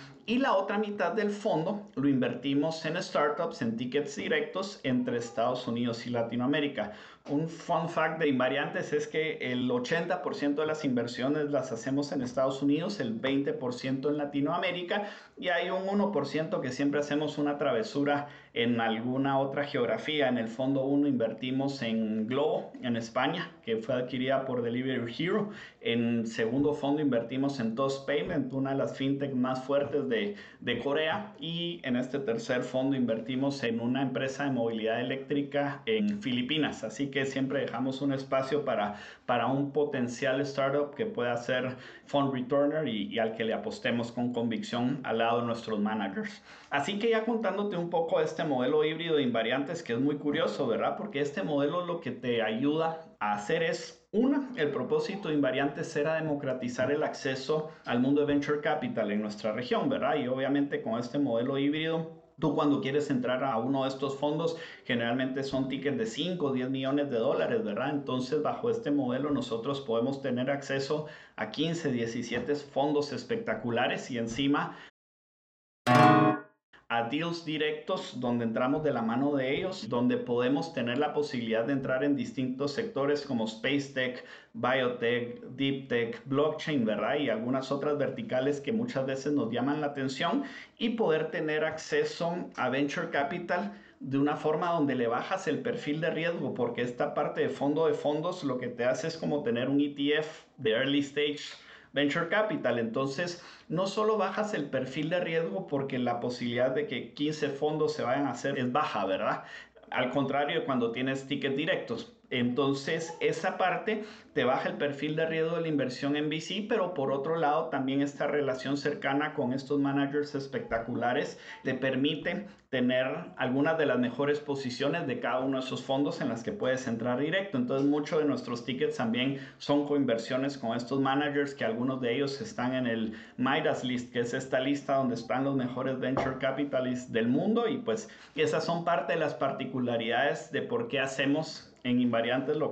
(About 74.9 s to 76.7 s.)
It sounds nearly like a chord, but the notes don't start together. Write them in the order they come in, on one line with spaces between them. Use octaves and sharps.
B2 F3 D3 D#3 G#3